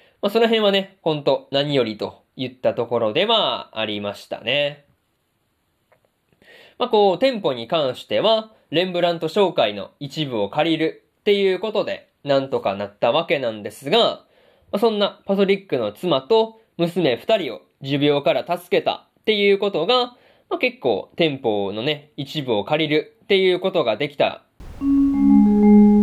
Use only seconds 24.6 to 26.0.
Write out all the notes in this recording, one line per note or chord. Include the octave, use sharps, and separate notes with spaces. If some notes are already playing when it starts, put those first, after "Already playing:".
C#4
C#4
G#3
G#3
G#4
G#3
G#4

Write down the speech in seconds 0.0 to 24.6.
まあ、その辺はね、ほんと何よりと言ったところではありましたね。まあ、こう、店舗に関しては、レンブラント紹介の一部を借りるっていうことで、なんとかなったわけなんですが、そんなパトリックの妻と娘二人を持病から助けたっていうことが、まあ、結構店舗のね、一部を借りるっていうことができた、